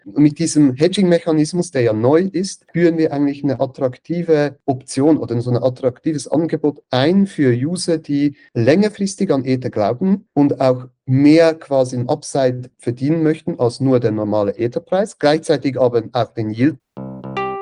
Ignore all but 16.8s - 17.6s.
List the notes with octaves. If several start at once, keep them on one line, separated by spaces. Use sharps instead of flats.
C2
C2
G4